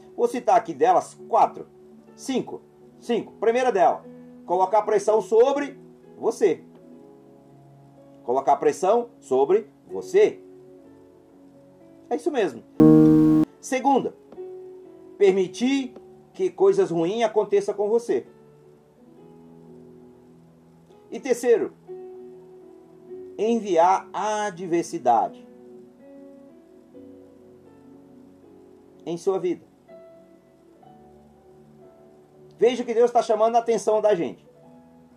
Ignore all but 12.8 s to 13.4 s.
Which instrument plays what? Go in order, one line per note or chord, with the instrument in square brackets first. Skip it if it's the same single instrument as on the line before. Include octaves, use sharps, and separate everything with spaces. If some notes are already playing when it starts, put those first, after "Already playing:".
Already playing: [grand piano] D#3 [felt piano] A#3